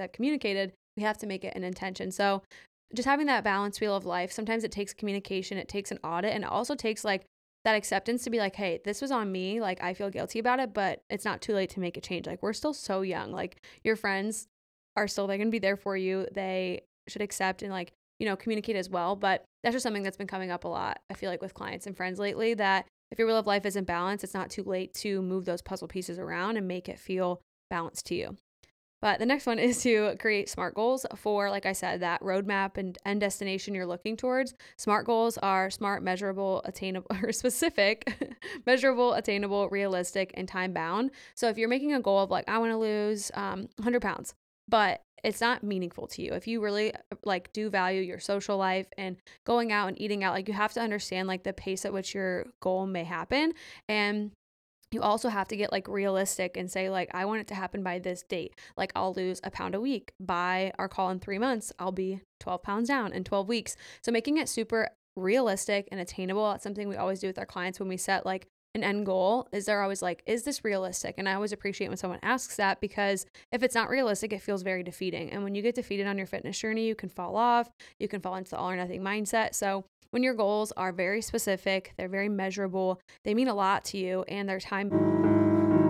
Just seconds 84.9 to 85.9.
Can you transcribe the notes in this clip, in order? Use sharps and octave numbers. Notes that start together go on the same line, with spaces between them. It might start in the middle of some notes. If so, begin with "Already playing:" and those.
Already playing: G#2 D#3 F#3 E4
G#2
D#3 F#3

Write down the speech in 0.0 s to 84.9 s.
i've communicated. We have to make it an intention. So just having that balance wheel of life, sometimes it takes communication, it takes an audit, and it also takes like that acceptance to be like, hey, this was on me. Like, I feel guilty about it, but it's not too late to make a change. Like, we're still so young. Like, your friends are still, they're going to be there for you. They should accept and, like, you know, communicate as well. But that's just something that's been coming up a lot, I feel like, with clients and friends lately that if your wheel of life isn't balanced, it's not too late to move those puzzle pieces around and make it feel balanced to you. But the next one is to create SMART goals for, like I said, that roadmap and end destination you're looking towards. SMART goals are smart, measurable, attainable, or specific, measurable, attainable, realistic, and time bound. So if you're making a goal of like, I want to lose um, 100 pounds, but it's not meaningful to you. If you really like do value your social life and going out and eating out, like you have to understand like the pace at which your goal may happen and you also have to get like realistic and say like i want it to happen by this date. Like i'll lose a pound a week by our call in three months. I'll be 12 pounds down in 12 weeks. So making it super realistic and attainable that's something we always do with our clients when we set like an end goal is they're always like is this realistic and i always appreciate when someone asks that because if it's not realistic it feels very defeating and when you get defeated on your fitness journey you can fall off you can fall into the all or nothing mindset so when your goals are very specific, they're very measurable, they mean a lot to you, and they're time